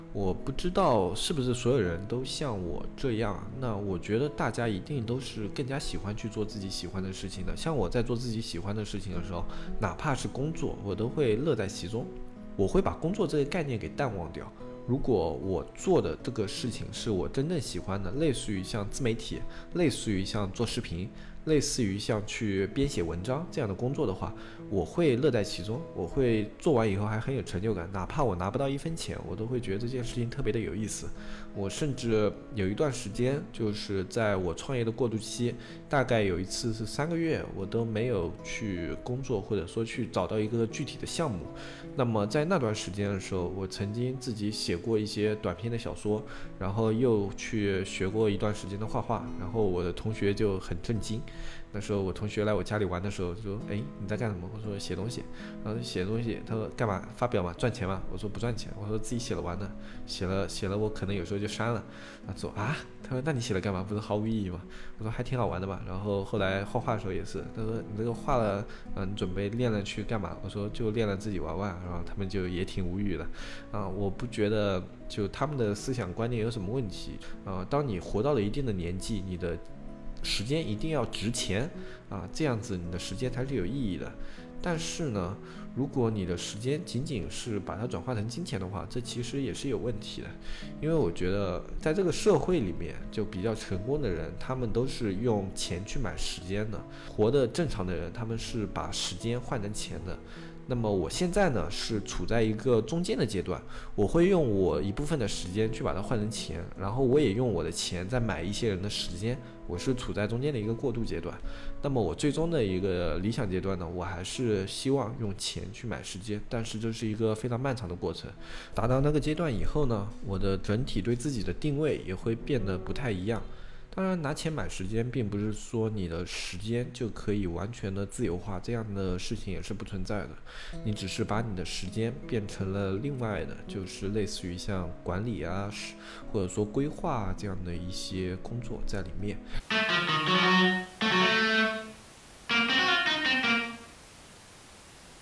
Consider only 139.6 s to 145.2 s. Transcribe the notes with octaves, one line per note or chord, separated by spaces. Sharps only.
A3
F3
D#3
F#3
F3
F#3
A3
F#3
A3
A#3
C4
F#4
F4
D#4
C4
A#3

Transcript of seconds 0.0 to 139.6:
我不知道是不是所有人都像我这样？那我觉得大家一定都是更加喜欢去做自己喜欢的事情的。像我在做自己喜欢的事情的时候，哪怕是工作，我都会乐在其中。我会把工作这个概念给淡忘掉。如果我做的这个事情是我真正喜欢的，类似于像自媒体，类似于像做视频。类似于像去编写文章这样的工作的话，我会乐在其中，我会做完以后还很有成就感，哪怕我拿不到一分钱，我都会觉得这件事情特别的有意思。我甚至有一段时间，就是在我创业的过渡期，大概有一次是三个月，我都没有去工作，或者说去找到一个具体的项目。那么在那段时间的时候，我曾经自己写过一些短篇的小说，然后又去学过一段时间的画画，然后我的同学就很震惊。那时候我同学来我家里玩的时候说：“哎，你在干什么？”我说：“写东西。”然后写东西，他说：“干嘛？发表嘛？赚钱嘛？”我说：“不赚钱。”我说：“自己写了玩的，写了写了，我可能有时候就删了。”他说：“啊？”他说：“那你写了干嘛？不是毫无意义吗？”我说：“还挺好玩的吧。”然后后来画画的时候也是，他说：“你这个画了，嗯，你准备练了去干嘛？”我说：“就练了自己玩玩。”然后他们就也挺无语的。啊，我不觉得就他们的思想观念有什么问题啊。当你活到了一定的年纪，你的。时间一定要值钱啊，这样子你的时间才是有意义的。但是呢，如果你的时间仅仅是把它转化成金钱的话，这其实也是有问题的。因为我觉得在这个社会里面，就比较成功的人，他们都是用钱去买时间的。活得正常的人，他们是把时间换成钱的。那么我现在呢是处在一个中间的阶段，我会用我一部分的时间去把它换成钱，然后我也用我的钱再买一些人的时间，我是处在中间的一个过渡阶段。那么我最终的一个理想阶段呢，我还是希望用钱去买时间，但是这是一个非常漫长的过程。达到那个阶段以后呢，我的整体对自己的定位也会变得不太一样。当然，拿钱买时间，并不是说你的时间就可以完全的自由化，这样的事情也是不存在的。你只是把你的时间变成了另外的，就是类似于像管理啊，或者说规划这样的一些工作在里面。